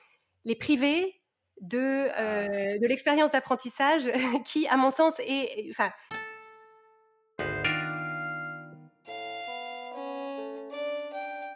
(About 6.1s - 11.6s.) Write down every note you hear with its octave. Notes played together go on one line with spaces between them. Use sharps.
A4 A5
G#1 D2 B3 C5
D#3 D4 F4 A#4 F5
A2 F5
B3
C#4
A3
D4 D5
G5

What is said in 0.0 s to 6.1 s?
les privés de euh, de l'expérience d'apprentissage qui, à mon sens, est enfin